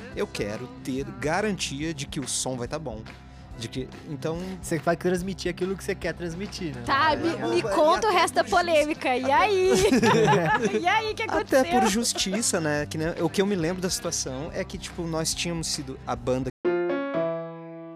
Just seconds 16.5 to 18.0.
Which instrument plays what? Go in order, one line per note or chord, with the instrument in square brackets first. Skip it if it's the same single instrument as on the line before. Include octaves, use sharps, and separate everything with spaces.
[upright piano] F3 F4
C#4
E3 E4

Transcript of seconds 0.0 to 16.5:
eu quero ter garantia de que o som vai estar bom. De que, então, Você vai transmitir aquilo que você quer transmitir, né? Tá, me, me conta o resto da polêmica. E aí? e aí, o que aconteceu? Até por justiça, né? Que, né? O que eu me lembro da situação é que, tipo, nós tínhamos sido a banda